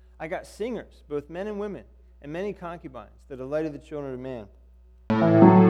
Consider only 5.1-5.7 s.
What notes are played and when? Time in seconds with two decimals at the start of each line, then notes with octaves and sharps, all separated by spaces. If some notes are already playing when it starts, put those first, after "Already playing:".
Already playing: A2
5.22 E3
5.42 F#3